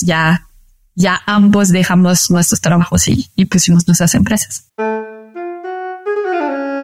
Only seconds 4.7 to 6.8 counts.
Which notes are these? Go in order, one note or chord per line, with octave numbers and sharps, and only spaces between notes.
A3
F4
F#4
G#4
G#4
F#4
F4
D4
C#4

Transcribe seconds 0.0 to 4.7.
ya, ya ambos dejamos nuestros trabajos y, y pusimos nuestras empresas.